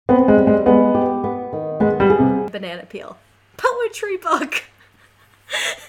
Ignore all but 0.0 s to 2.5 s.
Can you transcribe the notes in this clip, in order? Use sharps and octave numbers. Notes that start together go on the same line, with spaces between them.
B3 C4
G#3
G3
G#3
G#3 B3
G4
B3
D#3
G#3 B3
G3
G#4
C3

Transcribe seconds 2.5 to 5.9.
banana peel. Poetry book.